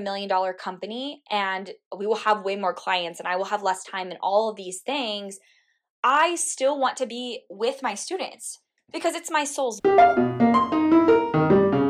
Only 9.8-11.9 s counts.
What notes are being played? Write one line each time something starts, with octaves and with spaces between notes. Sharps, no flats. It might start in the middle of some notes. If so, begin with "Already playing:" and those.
G4
F5
B2
A#3
C6
D#4
E4
A#4
D#3
G3
C#3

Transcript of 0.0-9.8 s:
a million dollar company and we will have way more clients and I will have less time and all of these things, I still want to be with my students because it's my soul's